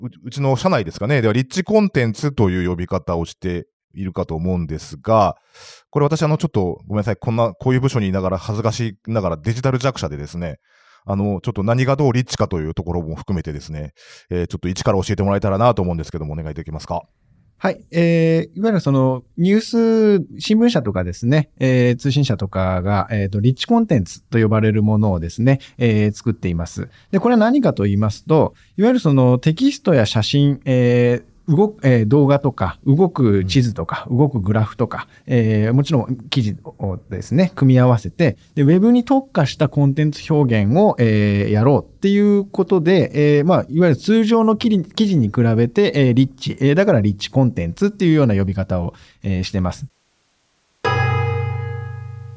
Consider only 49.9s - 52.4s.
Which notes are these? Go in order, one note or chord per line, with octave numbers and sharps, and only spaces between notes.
G2 B2 G#4 A#4 G5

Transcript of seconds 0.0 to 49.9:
うちの社内ですかね。では、リッチコンテンツという呼び方をしているかと思うんですが、これ私あの、ちょっとごめんなさい。こんな、こういう部署にいながら恥ずかしながらデジタル弱者でですね、あの、ちょっと何がどうリッチかというところも含めてですね、えーちょっと一から教えてもらえたらなと思うんですけども、お願いできますか？はい。えー、いわゆるその、ニュース、新聞社とかですね、えー、通信社とかが、えっ、と、リッチコンテンツと呼ばれるものをですね、えー、作っています。で、これは何かと言いますと、いわゆるそのテキストや写真、えー動く、えー動画とか、動く地図とか、動くグラフとか、えーもちろん記事をですね、組み合わせて、で、ウェブに特化したコンテンツ表現を、えーやろうっていうことで、えーまあ、いわゆる通常の記事に比べて、えーリッチ、えーだからリッチコンテンツっていうような呼び方を、えーしてます。